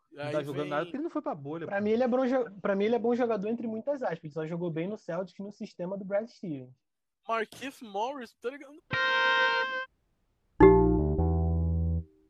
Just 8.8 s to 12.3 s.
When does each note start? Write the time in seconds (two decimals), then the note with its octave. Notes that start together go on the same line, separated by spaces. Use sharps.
8.94 A#4 C5
10.60 A#1 F3 D#4 G4
10.98 D2
11.18 E2